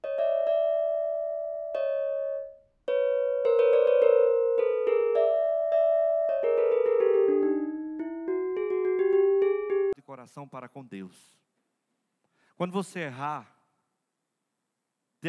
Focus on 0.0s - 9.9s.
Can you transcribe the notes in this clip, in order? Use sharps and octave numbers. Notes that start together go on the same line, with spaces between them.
C#5 D#5
D5 E5
D5 E5
C#5 D#5
B4 C#5
A#4 C5
B4 C#5
C5 D5
B4 C#5
A#4 C5
A4 B4
G#4 A#4
D5 E5
D5 E5
C#5 D#5
G#4 A#4
A4 B4
A4 B4
G#4 A#4
G4 A4
G4
D4
D#4
E4
F#4
G#4
F#4
F#4
G4
G4
G#4
G4